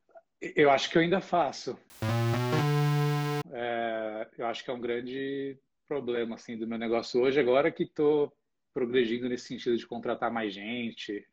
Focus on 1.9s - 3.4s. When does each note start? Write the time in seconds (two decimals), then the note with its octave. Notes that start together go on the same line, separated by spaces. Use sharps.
2.02 A2
2.09 A#2
2.33 B2
2.53 D#3
2.58 D3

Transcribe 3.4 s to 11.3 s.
É, eu acho que é um grande problema assim do meu negócio hoje, agora que estou progredindo nesse sentido de contratar mais gente.